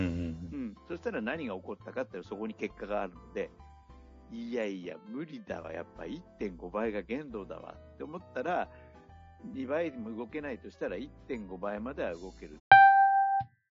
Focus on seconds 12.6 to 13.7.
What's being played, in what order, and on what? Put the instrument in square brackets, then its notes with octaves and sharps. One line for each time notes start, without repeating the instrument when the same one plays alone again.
[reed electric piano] G5